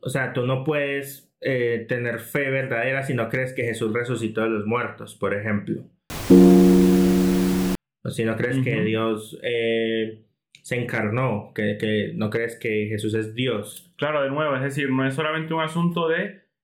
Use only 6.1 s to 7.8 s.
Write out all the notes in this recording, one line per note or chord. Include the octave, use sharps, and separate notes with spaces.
F#3 C#4 F4 A#4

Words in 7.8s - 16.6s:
O si no crees que Dios eh, se encarnó, que, no crees que Jesús es Dios. Claro, de nuevo, es decir, no es solamente un asunto de,